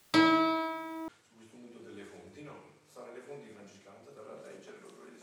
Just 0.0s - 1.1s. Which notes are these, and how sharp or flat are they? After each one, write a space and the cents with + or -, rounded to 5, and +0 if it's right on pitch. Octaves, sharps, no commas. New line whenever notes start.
E4 -35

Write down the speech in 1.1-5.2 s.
su questo mondo delle fonti, no? sta nelle fonti francescane, andate a leggere,